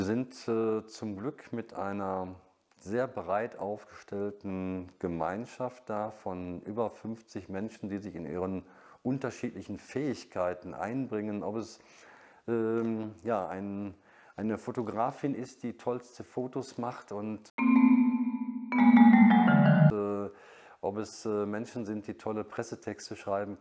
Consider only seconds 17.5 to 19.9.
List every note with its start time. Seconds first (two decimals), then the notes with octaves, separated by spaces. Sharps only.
17.58 A#3 C4
17.76 A3 B3
18.72 B3
18.78 G#3 A#3
18.96 G#3 A#3
19.13 G3 A3
19.30 F#3 G#3
19.47 D3 E3
19.65 D#3 F3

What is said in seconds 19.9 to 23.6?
äh, ob es äh, Menschen sind, die tolle Pressetexte schreiben